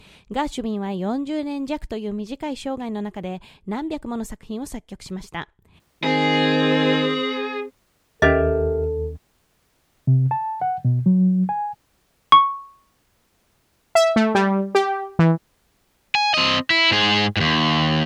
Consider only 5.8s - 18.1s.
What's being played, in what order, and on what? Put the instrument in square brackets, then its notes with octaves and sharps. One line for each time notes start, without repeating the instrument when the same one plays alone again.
[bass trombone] D#3 [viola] C4 [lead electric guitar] G#4
[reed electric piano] D#2 [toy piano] C#4 D#5 [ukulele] G4 A#4 E5 [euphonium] A4
[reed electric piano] C3
A5
F#5
B2
F#3
G#5
[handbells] C#6
[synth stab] E5
A3
G3
G4
E3
[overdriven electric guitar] G#5
C4 D#5
E4
G#2 G#4
D#2 G#2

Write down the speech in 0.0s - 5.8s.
ガーシュウィンは40年弱という短い生涯の中で何百もの作品を作曲しました。